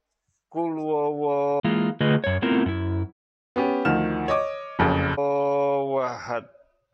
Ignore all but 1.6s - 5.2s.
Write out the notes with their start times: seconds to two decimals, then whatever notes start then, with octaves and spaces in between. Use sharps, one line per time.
1.64 E3 G#3 A#3 F4
2.00 D3 A3 F4 G#4 B4 D#5
2.24 F#2 C#5
2.42 A3 B3 C4 E4 F4 A#4
2.66 F#2 E4
3.56 B3 C#4 G4
3.85 D2 D#3 F3 F6 E7
4.28 C#5 D#5 D6
4.79 F#1 F2 C#3